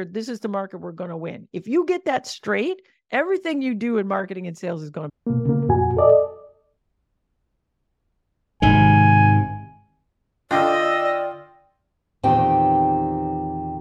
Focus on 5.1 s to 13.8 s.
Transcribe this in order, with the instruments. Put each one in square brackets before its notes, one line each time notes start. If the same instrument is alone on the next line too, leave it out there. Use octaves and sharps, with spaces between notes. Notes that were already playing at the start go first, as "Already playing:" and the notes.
[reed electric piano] B2 A#3
C#3 A#3
F2 A#2 F#4 G#5
A4 D5 D#5
[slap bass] G#1 C3 D#3 [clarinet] G#5
[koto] D3 D4 [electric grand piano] F4 G5 [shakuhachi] D5 [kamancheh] D#5 E6
[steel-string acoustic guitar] E2 A#2 D#3 C4 G4 G5